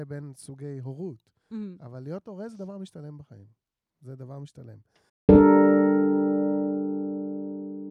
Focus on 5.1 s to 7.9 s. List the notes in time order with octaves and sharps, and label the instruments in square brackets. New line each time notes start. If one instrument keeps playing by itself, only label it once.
[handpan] G3 D4 A4 A#4